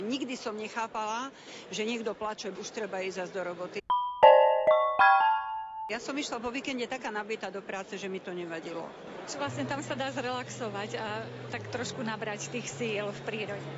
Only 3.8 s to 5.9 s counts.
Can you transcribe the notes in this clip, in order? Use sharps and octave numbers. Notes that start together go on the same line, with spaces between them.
B5
C5 D5 D#5 G#5 A5
D#5 C#6
G5 B5 C#6 F6 G#6
A5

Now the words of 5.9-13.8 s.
Ja som išla po víkende taká nabitá do práce, že mi to nevadilo. Čo vlastne tam sa dá zrelaxovať a tak trošku nabrať tých síl v prírode?